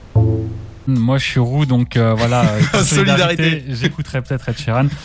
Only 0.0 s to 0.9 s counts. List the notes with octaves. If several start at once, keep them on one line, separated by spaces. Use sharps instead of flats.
F2 A2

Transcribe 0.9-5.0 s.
Moi, je suis roux, donc euh, voilà. solidarité. J'écouterai peut-être Ed Sheeran.